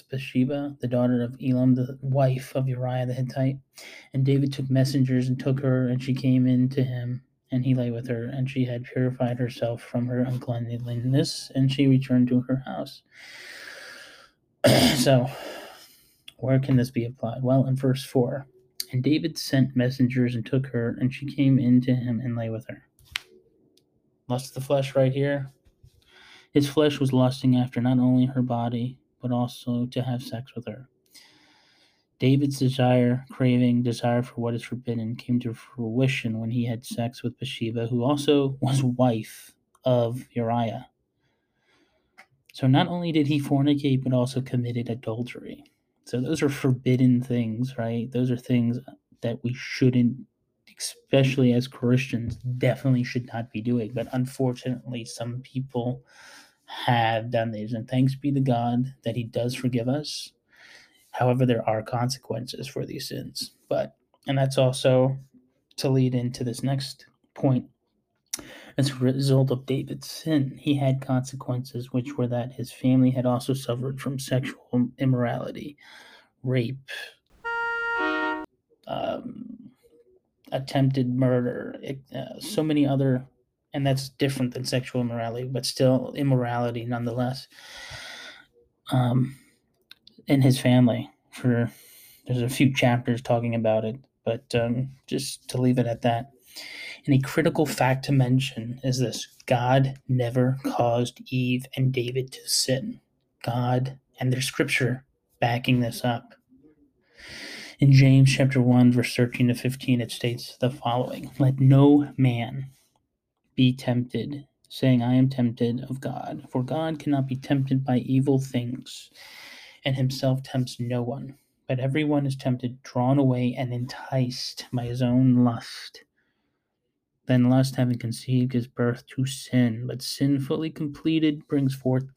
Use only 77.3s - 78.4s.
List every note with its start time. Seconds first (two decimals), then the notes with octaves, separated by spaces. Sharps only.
77.45 A#4 A#5
77.97 D#4 F#4